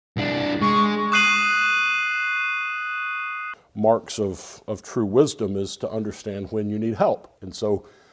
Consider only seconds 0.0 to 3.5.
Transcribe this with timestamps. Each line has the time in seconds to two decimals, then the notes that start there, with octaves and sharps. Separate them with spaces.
0.17 C2 D4
0.62 G#3 C#6
1.12 C#6 D#6 F#6 C7 D#7 F#7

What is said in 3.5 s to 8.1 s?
marks of, of true wisdom is to understand when you need help. And so,